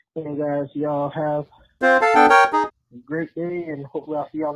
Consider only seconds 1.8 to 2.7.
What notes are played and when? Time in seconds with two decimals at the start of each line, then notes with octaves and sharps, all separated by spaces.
1.82 C4 F4 C5
2.02 A4 F5 A5
2.15 B3 D4 A4 G5
2.30 A#4 C#5 G5
2.53 D#4 G#4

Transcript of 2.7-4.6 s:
great day, and hopefully I'll see y'all.